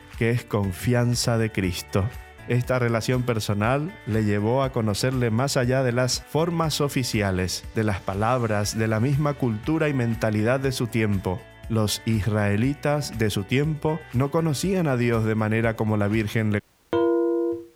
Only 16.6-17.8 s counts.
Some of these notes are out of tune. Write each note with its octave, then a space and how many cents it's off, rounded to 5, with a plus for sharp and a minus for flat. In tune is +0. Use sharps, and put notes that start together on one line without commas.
F4 -45 A#4 +35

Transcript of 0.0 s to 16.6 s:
que es confianza de Cristo. Esta relación personal le llevó a conocerle más allá de las formas oficiales, de las palabras, de la misma cultura y mentalidad de su tiempo. Los israelitas de su tiempo no conocían a Dios de manera como la Virgen le